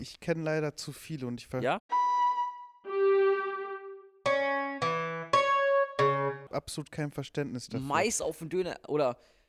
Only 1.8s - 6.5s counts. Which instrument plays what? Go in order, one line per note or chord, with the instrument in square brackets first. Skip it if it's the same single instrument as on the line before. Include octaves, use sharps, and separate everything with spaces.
[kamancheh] B5
[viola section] G4
[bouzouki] C#4
E3
C#5
C#3